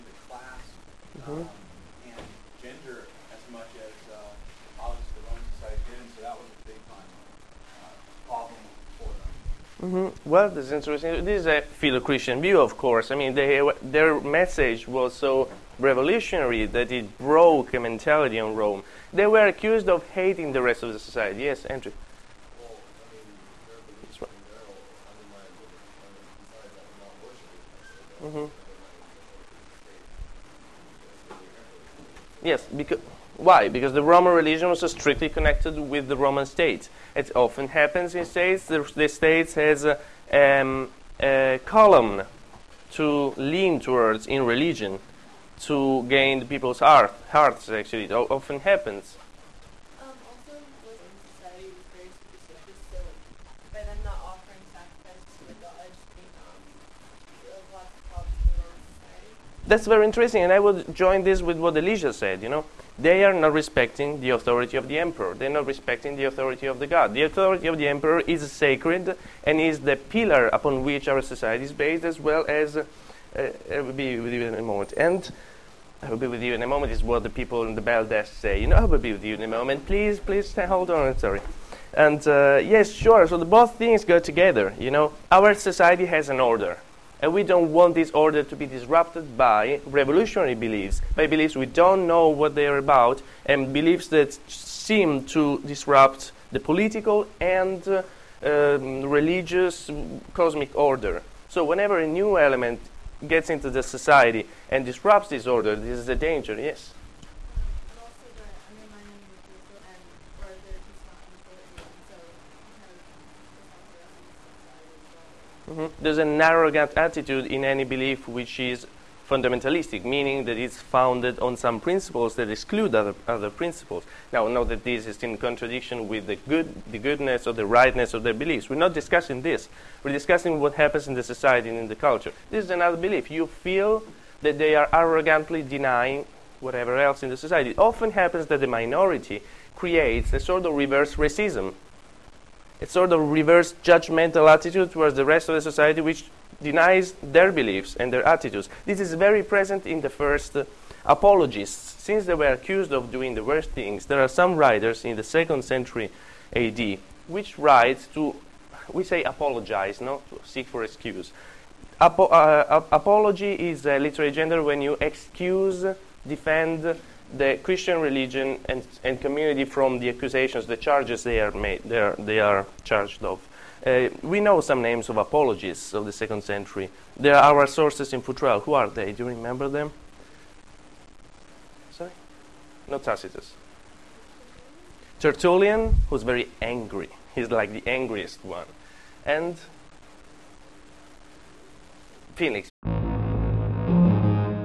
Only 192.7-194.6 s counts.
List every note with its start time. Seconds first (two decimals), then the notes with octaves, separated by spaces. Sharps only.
192.85 A1
193.02 A1
193.19 A1
193.37 A1
193.53 A1
193.70 A1
193.88 F3
194.05 G#2
194.22 G#2